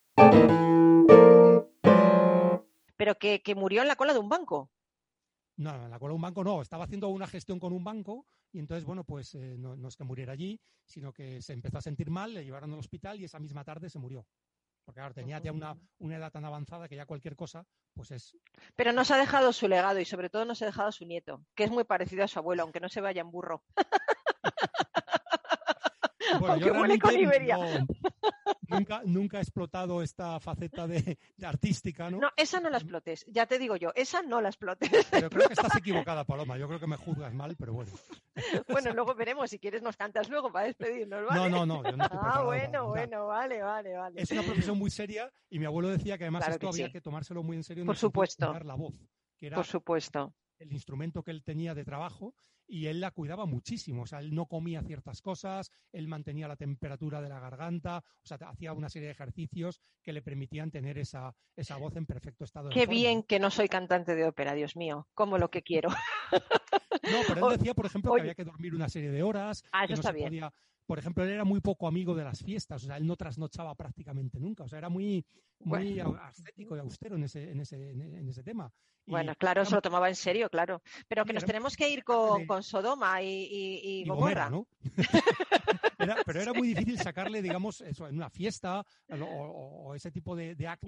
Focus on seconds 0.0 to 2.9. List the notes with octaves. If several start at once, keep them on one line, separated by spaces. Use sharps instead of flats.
C3 A3 G#4 D5 G5 A5
D2 E3 A#3 D#4 D#5
E3
F3 A#3 A4 A#4 D5
F3 F#3 G#3 B4 C5 D5